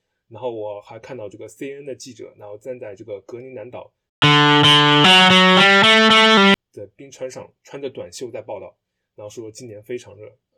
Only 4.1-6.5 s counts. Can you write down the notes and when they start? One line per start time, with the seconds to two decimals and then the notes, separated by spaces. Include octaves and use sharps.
4.23 D3
4.64 D3
5.04 F#3
5.30 F#3
5.57 G3
5.83 A3
6.10 A3
6.37 G3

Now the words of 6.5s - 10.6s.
的冰川上，穿着短袖在报道，然后说今年非常热。